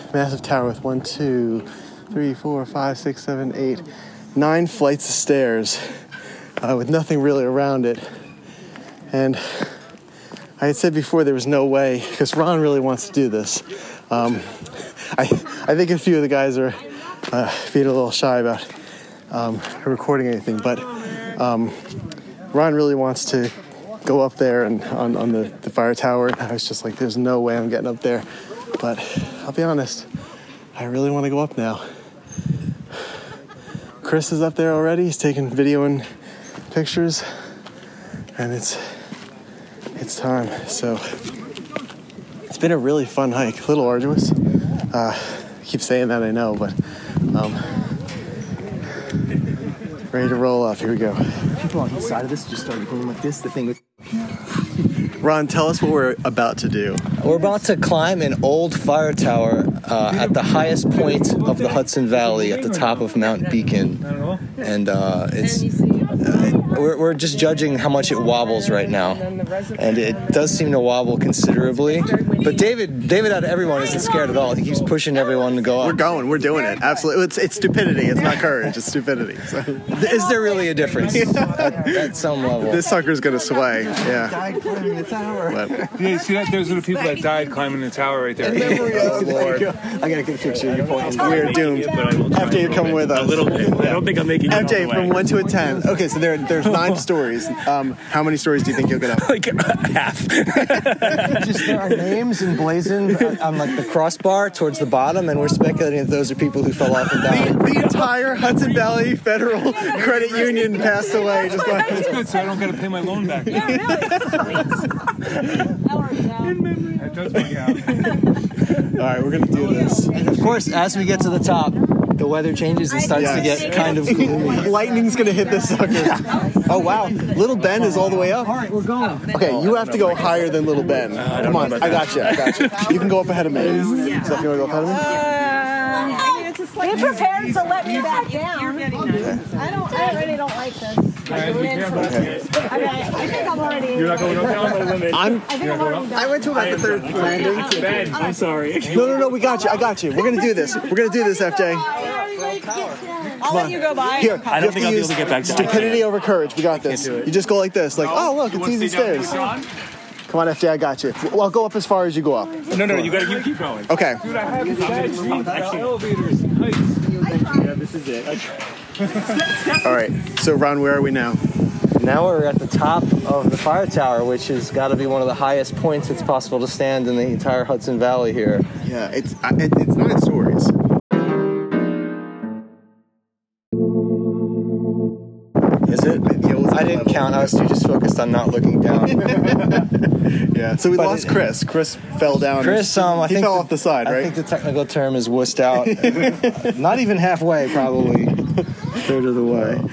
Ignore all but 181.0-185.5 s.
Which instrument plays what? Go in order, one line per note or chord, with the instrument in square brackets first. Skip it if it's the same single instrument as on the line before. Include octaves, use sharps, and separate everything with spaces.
[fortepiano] C#3 E3 F#3 C4 F4 B4
C3 D#3 G3
F3 G#3 A#3 B3 D4 D#4
A2
[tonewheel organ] A#2 F3 A3